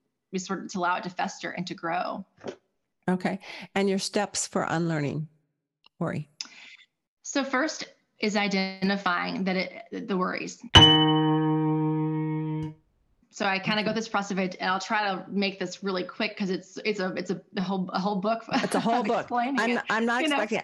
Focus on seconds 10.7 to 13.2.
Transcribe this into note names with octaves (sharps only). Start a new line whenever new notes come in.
D#3 F#7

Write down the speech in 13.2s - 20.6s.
So I kind of go this process, of it, and I'll try to make this really quick because it's it's a it's a, whole a whole book. It's a whole book. I'm it, I'm not expecting.